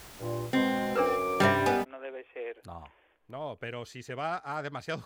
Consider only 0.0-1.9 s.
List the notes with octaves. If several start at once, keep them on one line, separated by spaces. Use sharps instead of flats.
G2 A#2
B2 G#3 C4
F#2 D4 A#4 B4 D6
G2 C3 G3 C#4 D5 E5
B3 D#4 A#4 G#5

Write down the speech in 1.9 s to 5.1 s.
no debe ser. No. No, pero si se va a demasiado